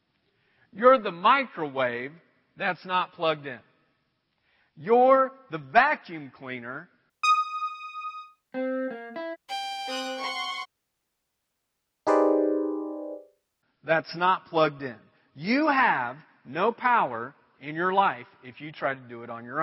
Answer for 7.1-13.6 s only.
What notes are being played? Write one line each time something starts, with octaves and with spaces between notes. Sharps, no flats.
D#6
C4
A#3
E4
G5
C4 D#6 F#6
F#5 C6 C#6
D#4 G4 G#4 B4 C5 D5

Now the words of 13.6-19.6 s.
that's not plugged in. You have no power in your life if you try to do it on your